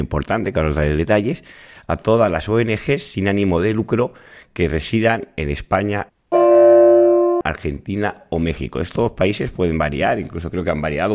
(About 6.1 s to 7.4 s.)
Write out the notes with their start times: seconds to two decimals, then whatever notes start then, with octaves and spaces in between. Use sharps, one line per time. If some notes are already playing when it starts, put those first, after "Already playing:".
6.32 F4 D5 E5